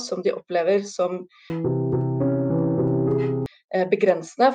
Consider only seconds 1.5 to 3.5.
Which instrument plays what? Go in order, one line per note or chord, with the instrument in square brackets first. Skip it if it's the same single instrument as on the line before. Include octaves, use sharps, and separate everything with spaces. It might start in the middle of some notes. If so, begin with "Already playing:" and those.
Already playing: [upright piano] E3
C3
C3
C#4
E3
C3
G#4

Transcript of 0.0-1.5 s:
som de opplever som